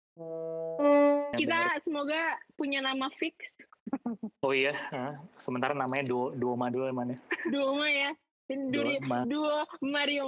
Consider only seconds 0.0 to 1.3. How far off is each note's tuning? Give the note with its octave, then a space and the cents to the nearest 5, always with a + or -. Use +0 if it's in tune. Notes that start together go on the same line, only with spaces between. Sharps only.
E3 -20
D4 -35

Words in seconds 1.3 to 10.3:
kita semoga punya nama fix. oh iya, ah, sementara namanya Duo Duoma dulu mana? Duo ya. Duo, Ma- duo Mario